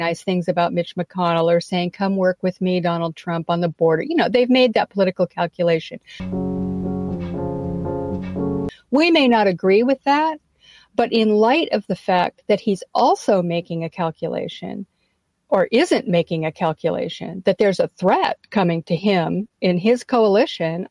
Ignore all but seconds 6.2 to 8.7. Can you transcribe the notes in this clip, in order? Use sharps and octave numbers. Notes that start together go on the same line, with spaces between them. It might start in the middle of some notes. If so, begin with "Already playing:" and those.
Already playing: F#2
C#3 F#3 C#4
F#2
C#3 F#3 C#4
F2
C#3 F3
F2
C#3 F3
F#2
C#3 F#3 A3 C#4